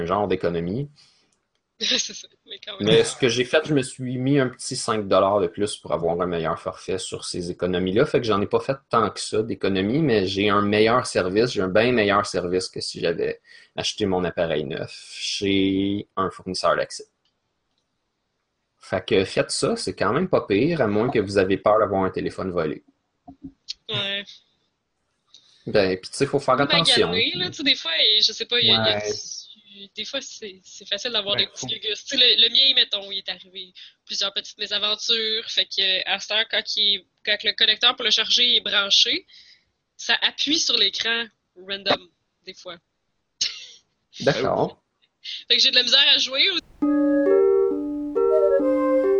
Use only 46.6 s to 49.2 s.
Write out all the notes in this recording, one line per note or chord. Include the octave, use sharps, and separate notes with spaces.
D4 C#5
G4 A#4
D4
G4 A#4
D#5
D5
C#5
D4 C5
G4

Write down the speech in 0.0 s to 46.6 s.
genre d'économie. mais quand même. Mais ce que j'ai fait, je me suis mis un petit 5 dollars de plus pour avoir un meilleur forfait sur ces économies-là. Fait que j'en ai pas fait tant que ça d'économies, mais j'ai un meilleur service, j'ai un bien meilleur service que si j'avais acheté mon appareil neuf chez un fournisseur d'accès. Fait que faites ça, c'est quand même pas pire, à moins que vous avez peur d'avoir un téléphone volé. Ouais. Ben, puis tu sais, faut faire attention. Maganer, là, tu sais, des fois, je sais pas, il y a, il y a- Ouais. Des fois, c'est c'est facile d'avoir Ouais, des petits sais, le, le mien, mettons, il est arrivé plusieurs petites mésaventures. Fait que, à cette heure, quand, il quand le connecteur pour le charger est branché, ça appuie sur l'écran random, des fois. D'accord. Fait que j'ai de la misère à jouer, ou